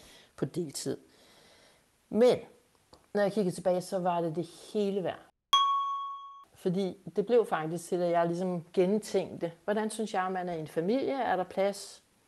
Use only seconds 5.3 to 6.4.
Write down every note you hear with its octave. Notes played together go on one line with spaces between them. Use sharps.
C#6